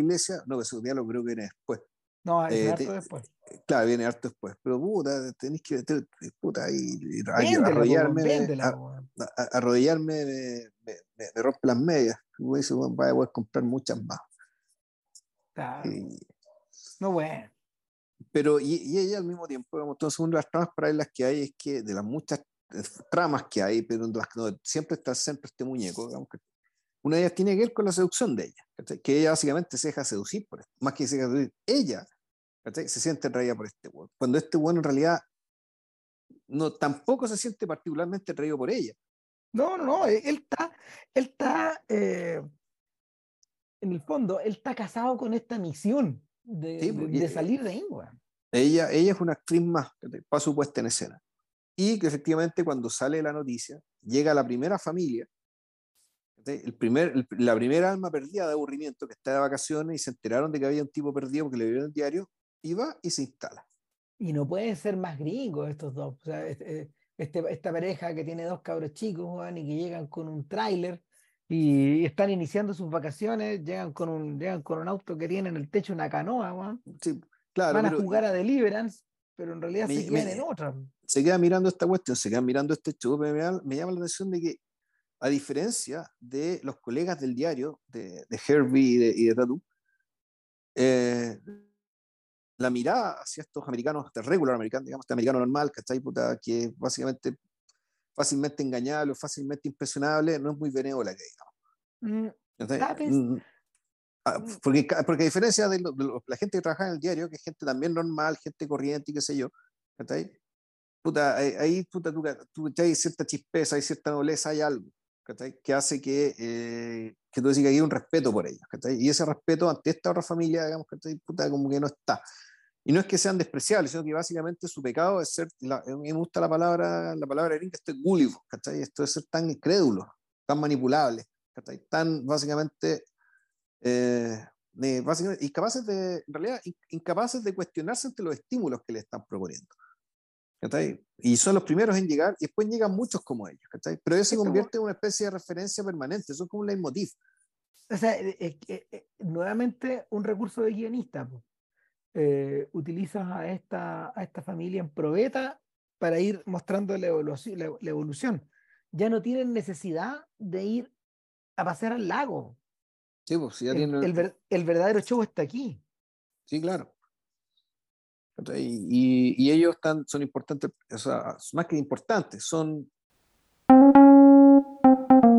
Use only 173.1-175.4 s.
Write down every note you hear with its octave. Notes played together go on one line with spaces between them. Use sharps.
C4
C#4
C#4
C4
C4
A#3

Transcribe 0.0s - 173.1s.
iglesia, no, que ese diálogo creo que viene después. No, viene eh, harto después. Claro, viene harto después, pero puta, tenéis que, te, puta, y, arrodillarme, arrodillarme me, me, rompe las medias. Como dice, bueno, vaya a comprar muchas más. Claro. no, bueno. Pero, y, ella al mismo tiempo, digamos, entonces una de las tramas paralelas que hay es que de las muchas tramas que hay, pero en las que siempre está siempre este muñeco, digamos, que una de ellas tiene que ver con la seducción de ella, que ella básicamente se deja seducir por esto, más que se deja seducir, ella se siente atraída por este bueno. Cuando este bueno en realidad no, tampoco se siente particularmente atraído por ella. No, no, no, él está, él está, eh, en el fondo, él está casado con esta misión de, de, salir de ahí, Ella, ella es una actriz más, para su puesta en escena. Y que efectivamente cuando sale la noticia, llega la primera familia el primer, la primera alma perdida de aburrimiento que está de vacaciones y se enteraron de que había un tipo perdido porque le vieron el diario, y va y se instala. Y no pueden ser más gringos estos dos. O sea, este, este, esta pareja que tiene dos cabros chicos Juan, y que llegan con un tráiler y están iniciando sus vacaciones, llegan con un, llegan con un auto que tiene en el techo una canoa, Juan. Sí, claro, van a jugar a Deliverance, pero en realidad se quedan en otra. Se queda mirando esta cuestión, se queda mirando este show, me, me llama la atención de que a diferencia de los colegas del diario, de, de Herbie y de, Tatu, eh, la mirada hacia estos americanos, este regular americano, digamos, este americano normal, ¿cachai? Puta, que es básicamente fácilmente engañable o fácilmente impresionable, no es muy benévola que digamos. Mm, mm, ah, porque, porque a diferencia de, la gente que trabaja en el diario, que es gente también normal, gente corriente y qué sé yo, ¿cachai? Puta, ahí puta, tú, tú, hay cierta chispeza, hay cierta nobleza, hay algo que hace que, eh, que tú decís que hay un respeto por ellos. Y ese respeto ante esta otra familia, digamos, Puta, como que no está. Y no es que sean despreciables, sino que básicamente su pecado es ser, la, me gusta la palabra, la palabra gringa, esto es gullible, Esto es ser tan incrédulo, tan manipulable, Tan básicamente, eh, básicamente incapaces de, en realidad, incapaces de cuestionarse ante los estímulos que le están proponiendo. Y son los primeros en llegar, y después llegan muchos como ellos, Pero eso se convierte en una especie de referencia permanente, eso es como un leitmotiv. O sea, eh, eh, eh, nuevamente un recurso de guionista. utilizas a esta, a esta familia en probeta para ir mostrando la evolución, la, evolución. Ya no tienen necesidad de ir a pasear al lago. Sí, pues ya el, el verdadero show está aquí. Sí, claro. Y, ellos están, son importantes, o sea, más que importantes, son,